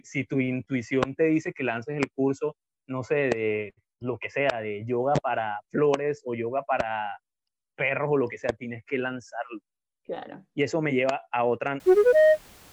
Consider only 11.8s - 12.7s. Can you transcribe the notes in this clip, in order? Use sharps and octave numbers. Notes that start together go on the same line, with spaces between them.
F#4
G#4
B4
D#5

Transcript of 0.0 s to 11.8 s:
si tu intuición te dice que lances el curso, no sé, de lo que sea, de yoga para flores o yoga para perros o lo que sea, tienes que lanzarlo. Claro. Y eso me lleva a otra